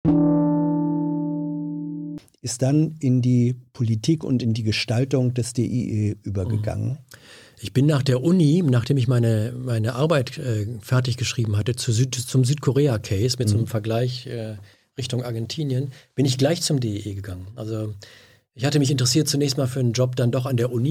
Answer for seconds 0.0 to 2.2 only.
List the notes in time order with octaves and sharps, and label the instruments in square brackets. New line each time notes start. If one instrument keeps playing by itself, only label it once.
[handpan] E3 D4